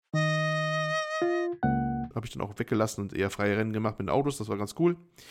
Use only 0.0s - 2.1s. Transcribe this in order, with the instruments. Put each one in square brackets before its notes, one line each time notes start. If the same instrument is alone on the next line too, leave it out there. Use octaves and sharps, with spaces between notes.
[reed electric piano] D#3 [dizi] D#5
[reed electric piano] F4
C#2 A#3 F#5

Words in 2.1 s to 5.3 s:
Habe ich dann auch weggelassen und eher freie Rennen gemacht mit den Autos. Das war ganz cool.